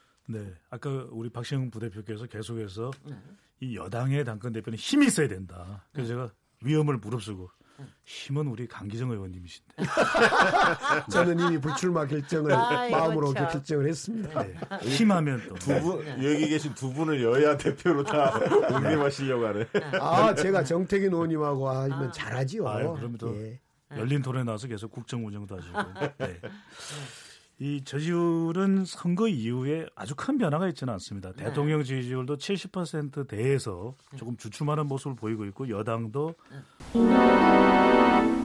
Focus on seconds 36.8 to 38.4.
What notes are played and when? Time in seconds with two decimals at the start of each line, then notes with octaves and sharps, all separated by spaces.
36.95 G3 A#3 B3 D#4 F#4 A4
37.11 C4
37.26 C4
37.42 E4